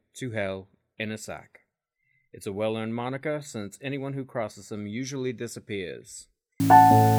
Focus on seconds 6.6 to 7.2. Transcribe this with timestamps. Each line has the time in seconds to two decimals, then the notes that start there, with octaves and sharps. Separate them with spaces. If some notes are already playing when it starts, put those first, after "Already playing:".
Already playing: A1
6.70 F#5 A5
6.90 A2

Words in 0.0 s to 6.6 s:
to hell in a sack. It's a well earned moniker since anyone who crosses him usually disappears.